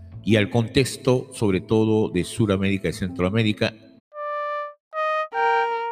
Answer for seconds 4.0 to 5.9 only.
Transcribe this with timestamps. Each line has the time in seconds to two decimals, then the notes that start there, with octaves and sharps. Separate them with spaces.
4.14 D5
4.95 D#5
5.35 A#4 G5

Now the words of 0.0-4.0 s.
y al contexto, sobre todo de Sudamérica y Centroamérica,